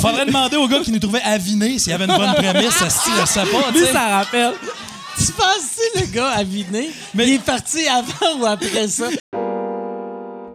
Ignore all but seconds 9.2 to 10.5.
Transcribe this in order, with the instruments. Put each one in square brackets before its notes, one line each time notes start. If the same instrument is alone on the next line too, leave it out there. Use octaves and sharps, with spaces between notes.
[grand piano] G3 A#3 B3 F4 G#4 A#4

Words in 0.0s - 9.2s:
Faudrait demander au gars qui nous trouvait avinés s'il y avait une bonne prémisse, Asti, je sais pas, tu Lui, ça rappelle. Tu penses-tu le gars aviné, Mais- il est parti avant ou après ça?